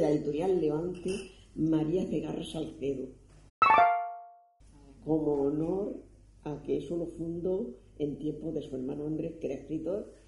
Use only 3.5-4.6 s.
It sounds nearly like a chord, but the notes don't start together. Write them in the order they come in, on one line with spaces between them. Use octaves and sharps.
E6 C#6 A5 D6 F5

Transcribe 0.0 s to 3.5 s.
la editorial Levante María Cegarra Salcedo,